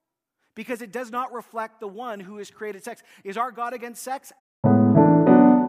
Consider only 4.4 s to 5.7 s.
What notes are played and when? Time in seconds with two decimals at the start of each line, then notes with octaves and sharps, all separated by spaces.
4.64 A2 G#3 B3
4.95 E3 A3 D4
5.26 F#3 B3 D4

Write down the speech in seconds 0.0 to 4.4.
because it does not reflect the one who has created sex. Is our God against sex?